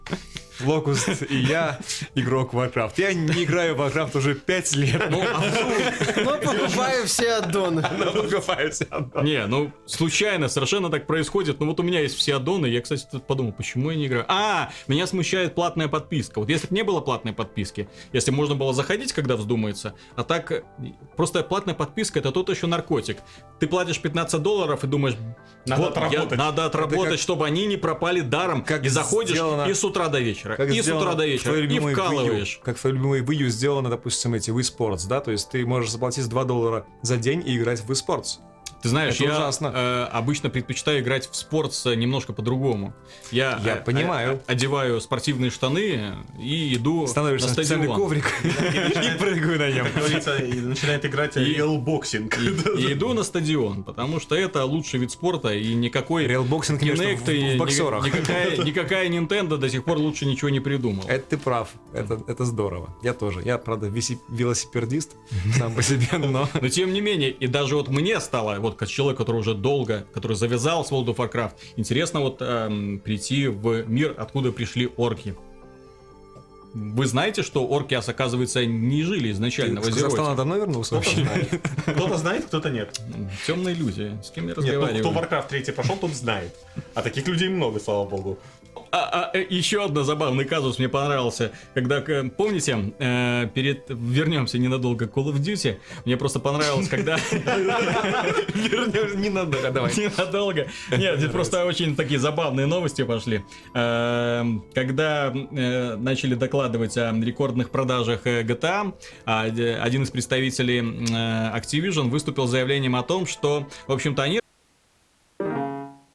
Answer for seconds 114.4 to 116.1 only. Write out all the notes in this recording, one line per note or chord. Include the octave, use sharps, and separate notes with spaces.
G3
D#3
A#3
C#3